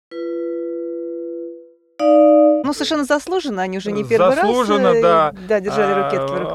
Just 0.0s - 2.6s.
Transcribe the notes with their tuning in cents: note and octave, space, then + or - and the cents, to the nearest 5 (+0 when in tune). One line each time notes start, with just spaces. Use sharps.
F4 -40 B4 +0
D#4 -5 D5 +0 F5 +0